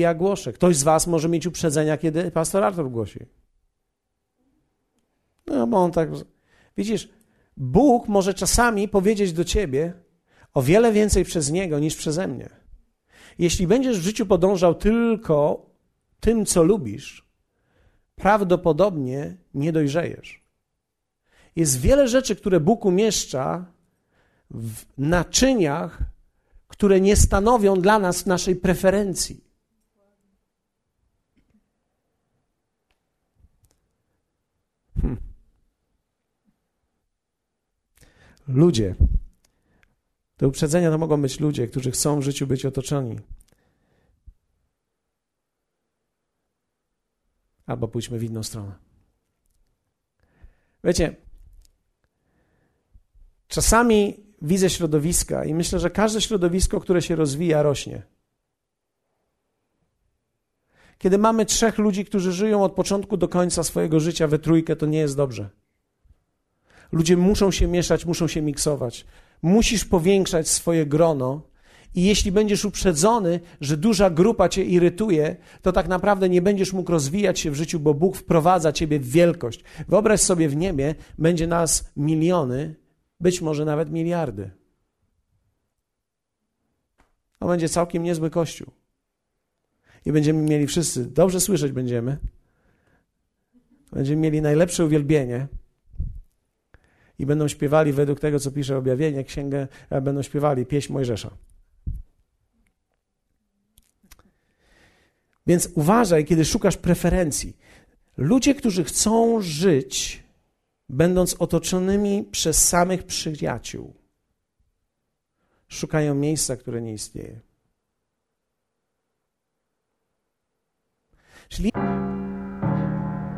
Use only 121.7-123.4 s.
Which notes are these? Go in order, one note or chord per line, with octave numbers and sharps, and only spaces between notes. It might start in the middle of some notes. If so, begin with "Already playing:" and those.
C#2 C#3 G3 C#4 G4
E1 D#2 D#3 G3 C#4